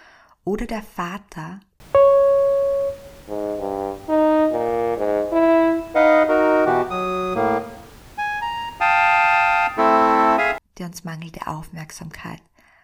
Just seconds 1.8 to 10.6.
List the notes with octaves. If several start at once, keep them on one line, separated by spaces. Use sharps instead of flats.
C#5
G#2
G2
D#4
A#2
G#2
E4
D#4 B4 D#5 F5 F#5
D#4 F#4 A#4
B2 E3 F#4 G4
F#3 D#6
A2 A#3
G#5
A#5
F5 G5 A5 D#6
A3 C4 E4 A4
G#4 E5 F5 D#6